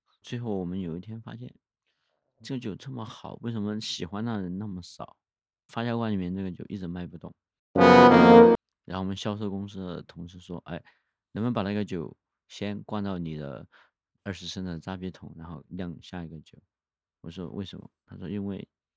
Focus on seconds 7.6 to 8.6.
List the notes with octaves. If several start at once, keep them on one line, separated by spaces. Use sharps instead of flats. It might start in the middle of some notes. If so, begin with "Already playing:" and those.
F#2 C#3 F3 B3
F2 D#3 A#3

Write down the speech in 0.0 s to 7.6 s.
最后我们有一天发现，这个酒这么好，为什么喜欢的人那么少？发酵罐里面这个酒一直卖不动。